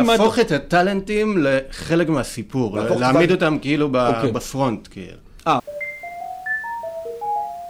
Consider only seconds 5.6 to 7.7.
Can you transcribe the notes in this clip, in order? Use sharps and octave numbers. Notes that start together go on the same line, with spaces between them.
D5
C7
F5
F#5
A6
A#5
E5
A#4
G#5
F5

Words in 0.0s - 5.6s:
מה... להפוך את הטאלנטים לחלק מהסיפור, להעמיד אותם- כאילו ב- אוקיי. בפרונט, כאילו. אה,